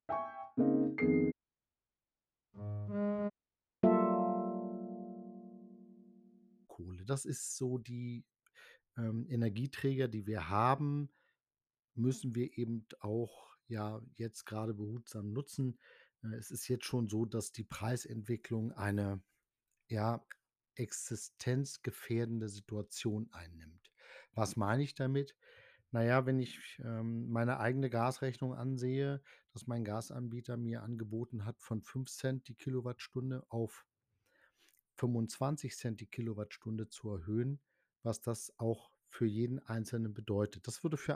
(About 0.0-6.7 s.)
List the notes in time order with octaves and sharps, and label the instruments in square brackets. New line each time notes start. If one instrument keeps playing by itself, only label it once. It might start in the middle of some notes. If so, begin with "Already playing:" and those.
[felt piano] E5 G5 G#5 C#6
C#3 A#3 C4 D#4
F2 D#3 B3 G#4 C7
[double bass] G#2
G#3
[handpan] F#3 G3 A#3 F4 A4 E5